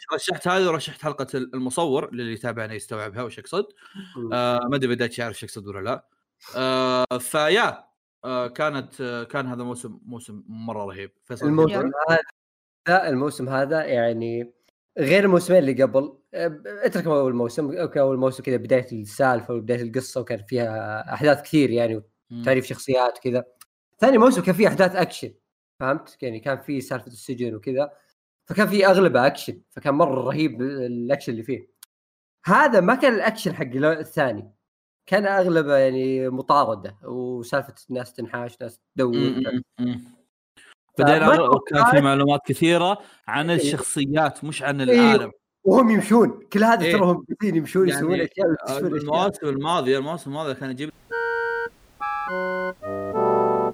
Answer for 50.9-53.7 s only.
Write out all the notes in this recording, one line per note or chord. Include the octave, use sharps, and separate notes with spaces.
A#4 F#6 G6
G#5 D6 E6
F#3 C6 F#6
G2 D#5
B2 G3 A3 B3 A4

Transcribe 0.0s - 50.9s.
رشحت هذه ورشحت حلقة المصور للي يتابعنا يستوعبها وش. آه ما أدري بدأت يعرف إيش يقصد ولا لا. آه فيا آه كانت آه كان هذا موسم موسم مرة رهيب. فيصل الموسم هذا الموسم هذا يعني غير الموسمين اللي قبل. اترك أول موسم. okay أول موسم كذا بداية السالفة وبداية القصة وكان فيها أحداث كثير يعني مم. وتعريف شخصيات وكذا. ثاني موسم كان فيه أحداث أكشن فهمت؟ يعني كان فيه سالفة السجن وكذا. فكان فيه أغلبة أكشن فكان مرة رهيب الأكشن اللي فيه. هذا ما كان الأكشن حق الثاني. كان أغلبة يعني مطاردة وسالفة ناس تنحاش ناس تدور. بعدين كان في معلومات كثيرة عن إيه. الشخصيات مش عن إيه. العالم وهم يمشون كل هذا إيه. ترى هم قاعدين يمشون يعني يسوون أشياء ويكتشفون أشياء المواسم الماضية المواسم الماضيه كان يجيب